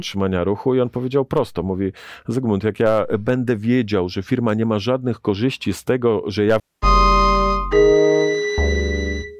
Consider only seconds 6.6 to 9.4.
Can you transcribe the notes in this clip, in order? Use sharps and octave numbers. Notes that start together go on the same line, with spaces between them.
F#1 G3 C6 D#6
D#3 G#4 B6
D2 G2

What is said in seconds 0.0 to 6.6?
utrzymania ruchu i on powiedział prosto, mówi Zygmunt, jak ja będę wiedział, że firma nie ma żadnych korzyści z tego, że ja